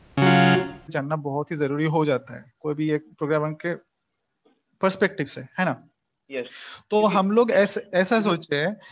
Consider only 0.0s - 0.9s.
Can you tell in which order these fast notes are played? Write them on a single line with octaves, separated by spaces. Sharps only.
C#3 F#3 F4